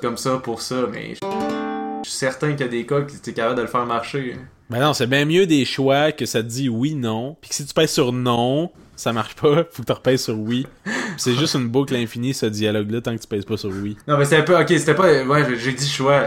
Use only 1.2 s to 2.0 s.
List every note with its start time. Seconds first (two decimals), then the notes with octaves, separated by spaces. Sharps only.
1.22 G3
1.31 A3
1.40 D4
1.49 C4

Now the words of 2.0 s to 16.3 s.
suis certain qu'il y a des cas que t'es capable de le faire marcher. Ben non, c'est bien mieux des choix que ça te dit oui, non. Puis que si tu pèses sur non, ça marche pas. Faut que tu repèses sur oui. C'est juste une boucle infinie, ce dialogue-là, tant que tu pèses pas sur oui. Non, mais c'était un peu, ok, c'était pas, ouais, j'ai- dit choix,